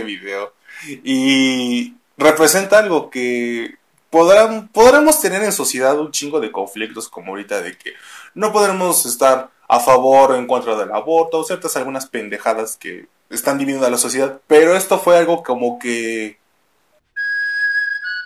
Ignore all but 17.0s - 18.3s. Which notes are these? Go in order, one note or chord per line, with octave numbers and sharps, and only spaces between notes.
G#6
F#6